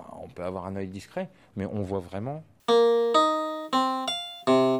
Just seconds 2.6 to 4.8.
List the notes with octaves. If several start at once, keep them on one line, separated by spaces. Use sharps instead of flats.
A#3
D#4
C4
F5
C3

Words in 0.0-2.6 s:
on peut avoir un œil discret, mais on voit vraiment